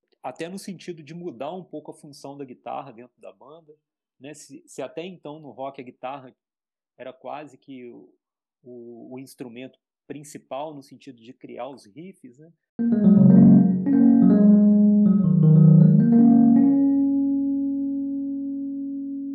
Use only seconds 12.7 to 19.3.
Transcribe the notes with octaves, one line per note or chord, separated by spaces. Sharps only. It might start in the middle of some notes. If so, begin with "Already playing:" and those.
A#3
G#3
F#3
C#3
A#3
C#4
C#4
A#3
F#3
G#3
F#3
D#3
D#3
F#3
G#3
A#3
A#3
C#4
C#4